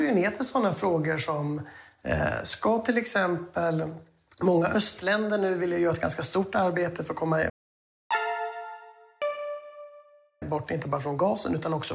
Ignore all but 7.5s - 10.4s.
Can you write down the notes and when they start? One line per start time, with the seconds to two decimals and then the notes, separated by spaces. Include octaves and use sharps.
8.11 A4 F5 A5 A#5
9.22 D5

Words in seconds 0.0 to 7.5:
det ner till sådana frågor som eh, ska till exempel Många östländer nu vill ju göra ett ganska stort arbete för att komma